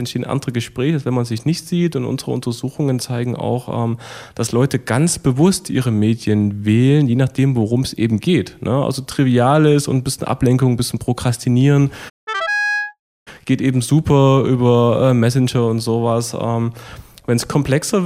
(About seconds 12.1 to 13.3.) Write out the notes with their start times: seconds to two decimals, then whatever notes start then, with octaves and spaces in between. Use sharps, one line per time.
12.28 A4
12.34 G4
12.41 E5
12.47 G#5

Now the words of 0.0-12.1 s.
entstehen andere Gespräche, als wenn man sich nicht sieht. Und unsere Untersuchungen zeigen auch, ähm, dass Leute ganz bewusst ihre Medien wählen, je nachdem, worum es eben geht. Ne? Also Triviales und ein bisschen Ablenkung, ein bisschen Prokrastinieren